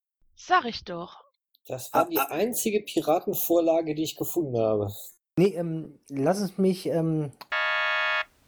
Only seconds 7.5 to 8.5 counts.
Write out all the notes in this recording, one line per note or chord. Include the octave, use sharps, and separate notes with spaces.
D#5 F5 G#5 A5 B5 C#6